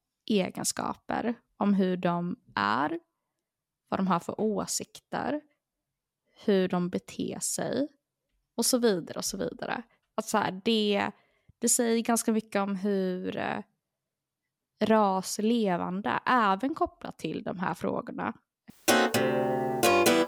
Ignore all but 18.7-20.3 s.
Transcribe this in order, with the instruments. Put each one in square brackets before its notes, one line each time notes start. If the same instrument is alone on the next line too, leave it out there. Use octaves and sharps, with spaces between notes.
[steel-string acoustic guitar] A#3 C4 C#4 D#4 F#4 A4
D2 C3
G2 C#4 F4
E3 G3 B3 E4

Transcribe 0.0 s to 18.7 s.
egenskaper om hur de är, vad de har för åsikter, hur de beter sig och så vidare och så vidare. Att så här, det, det säger ganska mycket om hur eh, ras levande, även kopplat till de här frågorna.